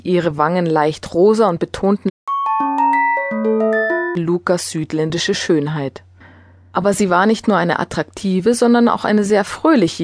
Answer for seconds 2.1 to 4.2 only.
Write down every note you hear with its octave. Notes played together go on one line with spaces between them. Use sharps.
C#6
A5
C#4
A#5
B6
C#5
A3
A4
E5
A6
F4